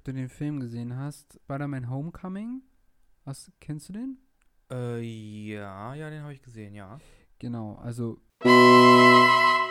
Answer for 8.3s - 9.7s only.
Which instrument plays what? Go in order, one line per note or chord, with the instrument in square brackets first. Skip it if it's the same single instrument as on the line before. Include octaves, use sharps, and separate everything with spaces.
[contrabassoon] B2 [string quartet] E5 B5 C6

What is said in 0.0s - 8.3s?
du den Film gesehen hast. Spider-Man Homecoming. Was, kennst du den? Äh, ja, ja, den habe ich gesehen, ja. Genau, also